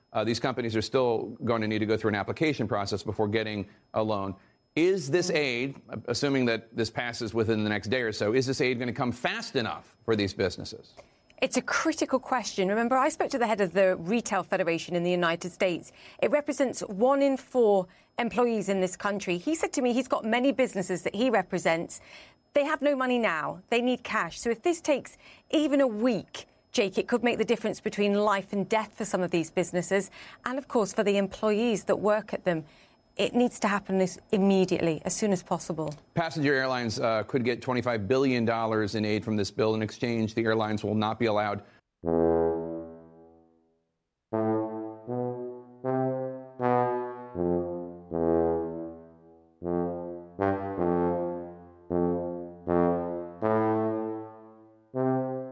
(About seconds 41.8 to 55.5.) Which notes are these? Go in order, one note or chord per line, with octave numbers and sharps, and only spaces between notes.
E2
A2
B2
C3
B2
F2
E2
F2
G2
F2
F2
F2
A2
C3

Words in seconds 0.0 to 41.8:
these companies are still going to need to go through an application process before getting a loan. Is this aid, assuming that this passes within the next day or so, is this aid going to come fast enough for these businesses? It's a critical question. Remember, I spoke to the head of the Retail Federation in the United States. It represents one in four employees in this country. He said to me he's got many businesses that he represents. They have no money now. They need cash. So if this takes even a week, Jake, it could make the difference between life and death for some of these businesses and, of course, for the employees that work at them it needs to happen immediately, as soon as possible. Passenger airlines uh, could get $25 billion in aid from this bill. In exchange, the airlines will not be allowed